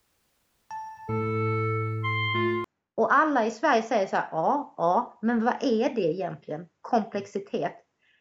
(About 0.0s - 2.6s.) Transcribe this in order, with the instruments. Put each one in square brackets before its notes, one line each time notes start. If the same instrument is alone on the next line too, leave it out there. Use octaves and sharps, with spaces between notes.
[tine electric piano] A5
[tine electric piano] A2 [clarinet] A4
[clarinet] C6
[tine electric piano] A3 [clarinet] F4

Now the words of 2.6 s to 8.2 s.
Och alla i Sverige säger så här, ja, ja, men vad är det egentligen? Komplexitet.